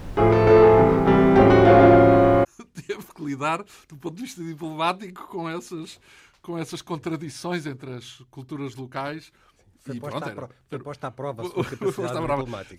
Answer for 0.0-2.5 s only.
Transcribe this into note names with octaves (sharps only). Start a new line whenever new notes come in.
A2 F3 A3 G#4
A4
A2 F3 A3 A4
G#4
C3 E3 G3
C3 E3 G3
A2 F3 G#3 C#4 G4
F#4
A2 F3 G#3 C#4 F4
F4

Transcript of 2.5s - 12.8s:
teve que lidar, do ponto de vista diplomático, com essas, com essas contradições entre as culturas locais. Foi e posta, pronto, foi posta à prova a capacidade diplomática.